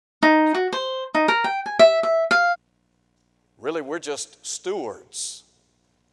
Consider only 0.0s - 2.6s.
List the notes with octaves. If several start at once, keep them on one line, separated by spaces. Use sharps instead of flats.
D#4
F#4
C5
D#4
A#4
G5
G#5
E5
E5
F5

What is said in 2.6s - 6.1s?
Really, we're just stewards